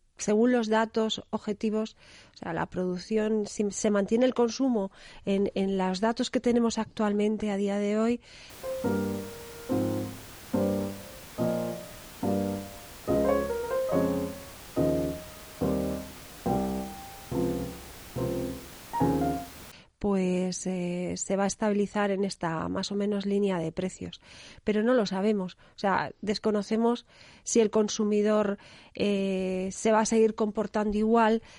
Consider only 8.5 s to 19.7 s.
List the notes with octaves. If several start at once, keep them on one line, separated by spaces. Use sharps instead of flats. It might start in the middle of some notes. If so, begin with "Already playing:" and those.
C5
G2 G3 A#3 A#4
G#2 F3 C4
G2 G3 A#3 C5
A#2 F3 A#3 D#5
G2 G3 A#3 F5
C#2 C#3 F3 G#3 D#5
C5
C#5
A#4
A#4
C5
D#5
F2 C#3 G#3 C4 C#5
D#2 C#3 F3 D#5
D#2 D#3 G3 C4
C2 C3 G3 G5
C#2 C3 F3
C#2 C3 F3 C4
A#5
D#2 C#3 F3 C4 G#5
F5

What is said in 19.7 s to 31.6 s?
pues eh, se va a estabilizar en esta más o menos línea de precios. Pero no lo sabemos. O sea, desconocemos si el consumidor eh, se va a seguir comportando igual,